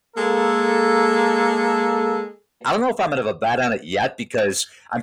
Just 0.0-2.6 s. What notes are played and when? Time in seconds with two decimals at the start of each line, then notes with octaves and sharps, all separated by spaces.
0.16 G#3 A#3 A4